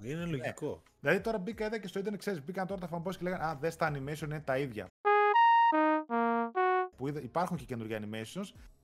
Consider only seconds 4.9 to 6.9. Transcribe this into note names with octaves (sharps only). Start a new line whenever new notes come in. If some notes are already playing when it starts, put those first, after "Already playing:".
G#4
A#5
D#4
A#3
F#4